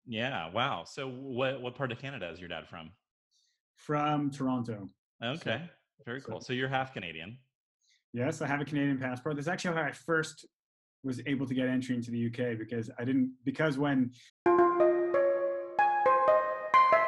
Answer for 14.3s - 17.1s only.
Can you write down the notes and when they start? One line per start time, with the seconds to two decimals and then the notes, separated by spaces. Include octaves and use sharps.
14.46 F4
14.59 F4
14.80 D#5
15.14 C#5
15.79 G#5
16.06 C5
16.28 D#5
16.74 C6
16.93 E5